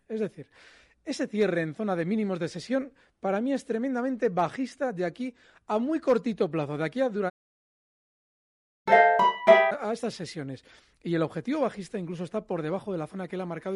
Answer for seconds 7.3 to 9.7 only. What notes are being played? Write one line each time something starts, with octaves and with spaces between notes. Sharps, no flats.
A4 C5 D#5 F5
B5
G4 G#4 E5 B5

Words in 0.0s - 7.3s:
Es decir, ese cierre en zona de mínimos de sesión para mí es tremendamente bajista de aquí a muy cortito plazo, de aquí a,